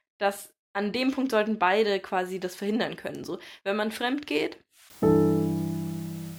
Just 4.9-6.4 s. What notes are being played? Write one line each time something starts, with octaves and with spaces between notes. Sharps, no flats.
G2 E3 A4